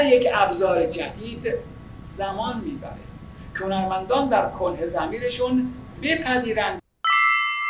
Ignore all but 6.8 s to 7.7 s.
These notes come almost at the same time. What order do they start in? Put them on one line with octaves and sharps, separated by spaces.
E6 B6 D6 C7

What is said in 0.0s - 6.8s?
یک ابزار جدید زمان می‌بره. که هنرمندان در کنه زمیرشون بپذیرند